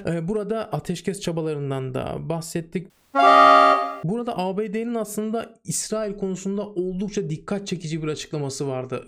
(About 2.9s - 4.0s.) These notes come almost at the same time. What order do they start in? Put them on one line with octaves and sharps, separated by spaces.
C#4 F5 G4 D#5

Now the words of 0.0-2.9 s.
Ee, burada ateşkes çabalarından da bahsettik.